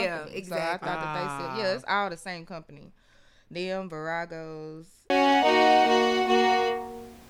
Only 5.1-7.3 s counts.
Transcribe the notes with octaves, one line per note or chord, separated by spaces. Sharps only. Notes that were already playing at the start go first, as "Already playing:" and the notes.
Already playing: C#4 F#4 F#5
A#3 D#4 F#4
A#3 F#4
A#3 F#4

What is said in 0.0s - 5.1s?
Yeah, So I exactly. thought that they said, yeah, it's all the same company. Them, Virago's,